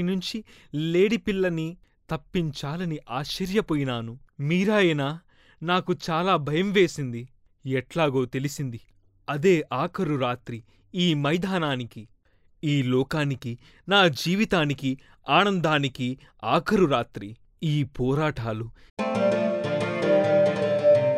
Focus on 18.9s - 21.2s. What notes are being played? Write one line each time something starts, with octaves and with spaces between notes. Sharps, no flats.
A3 C4
G3 A#3
F3 A3
D3 F3
F3 A3
D#3 G3
D#3 G3
D3 F3
D#3
D3
D3
C3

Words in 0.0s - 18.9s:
నుంచి లేడిపిల్లని తప్పించాలని ఆశ్చర్యపోయినాను. మీరాయనా? నాకు చాలా భయం వేసింది. ఎట్లాగో తెలిసింది. అదే ఆఖరు రాత్రి ఈ మైదానానికి. ఈ లోకానికి నా జీవితానికి ఆనందానికి ఆఖరు రాత్రి. ఈ పోరాటాలు